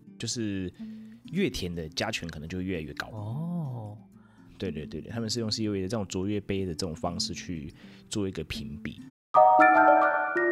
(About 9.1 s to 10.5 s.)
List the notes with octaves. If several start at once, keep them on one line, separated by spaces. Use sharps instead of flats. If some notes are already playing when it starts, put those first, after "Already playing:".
D#5 F#5 A#5 D6 D#6
D#4 F#5 E6 F6 A6 D7
E5 F#5 A5 F6 G6
D5
D6 F6 F#6
F4 A#6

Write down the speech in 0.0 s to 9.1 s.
就是越甜的加权可能就越来越高。哦，对对对对，他们是用 COE 的这种卓越杯的这种方式去 做一个评比。